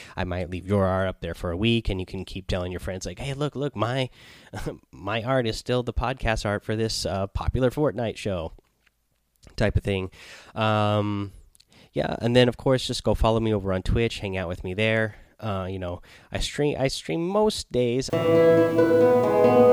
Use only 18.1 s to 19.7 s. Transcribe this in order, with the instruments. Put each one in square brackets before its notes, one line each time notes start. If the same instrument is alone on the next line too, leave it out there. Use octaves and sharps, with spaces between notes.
[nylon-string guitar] E3
E4
E4
B4
B3
G#3
B3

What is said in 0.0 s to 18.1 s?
I might leave your art up there for a week, and you can keep telling your friends like, "Hey, look, look, my my art is still the podcast art for this uh, popular Fortnite show." Type of thing. Um, yeah, and then of course, just go follow me over on Twitch. Hang out with me there. Uh, you know, I stream. I stream most days.